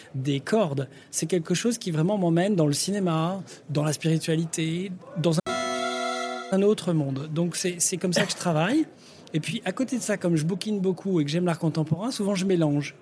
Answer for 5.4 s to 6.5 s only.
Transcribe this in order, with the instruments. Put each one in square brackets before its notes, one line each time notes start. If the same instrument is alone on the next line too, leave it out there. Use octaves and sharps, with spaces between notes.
[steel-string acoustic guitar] B3 F#4 [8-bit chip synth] E5 F5